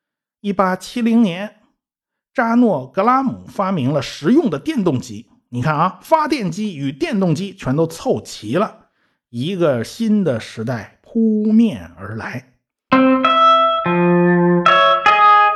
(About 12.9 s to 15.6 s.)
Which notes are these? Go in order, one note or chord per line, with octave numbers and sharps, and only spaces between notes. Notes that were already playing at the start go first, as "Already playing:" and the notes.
C4
E5
F3
C#5 E5
G#4 D#5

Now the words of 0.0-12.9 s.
一八七零年，扎诺格拉姆发明了实用的电动机。你看啊，发电机与电动机全都凑齐了，一个新的时代扑面而来。